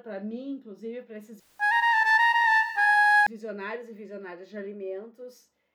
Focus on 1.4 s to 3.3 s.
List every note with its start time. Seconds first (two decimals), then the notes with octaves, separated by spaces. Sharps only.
1.61 G#5
1.71 A#5
1.82 A#5
1.93 A5
2.04 A5
2.19 A#5
2.34 A#5
2.48 A5
2.78 G#5